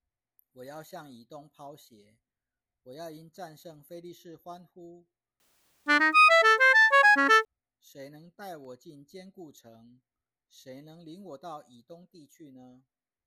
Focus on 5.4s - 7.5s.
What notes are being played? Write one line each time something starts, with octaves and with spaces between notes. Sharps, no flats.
D4
D#4
D#6
E5
A4
C5
A5
C#5
G#5
C#4
A4